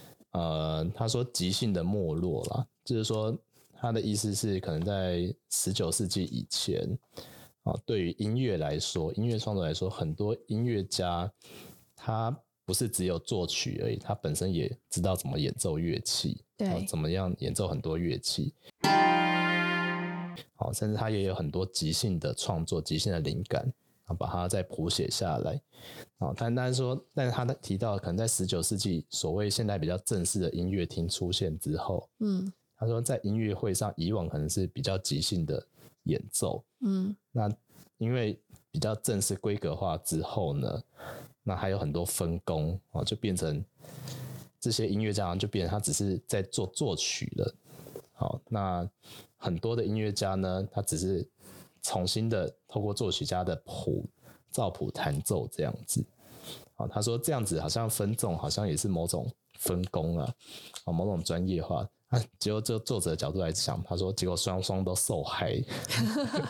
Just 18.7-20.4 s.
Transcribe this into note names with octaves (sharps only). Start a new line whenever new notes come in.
F3 G3 D#4 F4 G5 A5 B5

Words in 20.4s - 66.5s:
好，甚至他也有很多即兴的创作、即兴的灵感，把它再谱写下来，啊，但但是说，但是他提到，可能在十九世纪所谓现代比较正式的音乐厅出现之后，嗯，他说在音乐会上，以往可能是比较即兴的演奏，嗯，那因为比较正式规格化之后呢，那还有很多分工哦，就变成。这些音乐家就变成他只是在做作曲了，好，那很多的音乐家呢，他只是重新的透过作曲家的谱照谱弹奏这样子，好，他说这样子好像分众，好像也是某种分工啊，啊，某种专业化啊，结果就作者的角度来想，他说结果双双都受害，